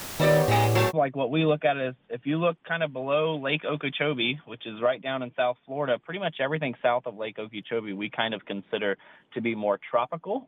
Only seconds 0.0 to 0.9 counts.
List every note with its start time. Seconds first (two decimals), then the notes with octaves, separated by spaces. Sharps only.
0.20 D#3 B3 D#4 G4 C#5 D5
0.48 A2 G#3 A3 G4
0.75 F#3 G#3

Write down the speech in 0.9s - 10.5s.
like what we look at is if you look kind of below Lake Okeechobee, which is right down in South Florida, pretty much everything south of Lake Okeechobee we kind of consider to be more tropical.